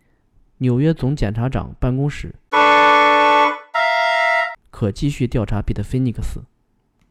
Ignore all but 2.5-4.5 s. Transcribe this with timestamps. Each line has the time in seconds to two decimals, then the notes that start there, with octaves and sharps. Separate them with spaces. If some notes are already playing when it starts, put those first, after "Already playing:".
2.53 D4 A4 B4 C#6
3.75 E5 F5 A#5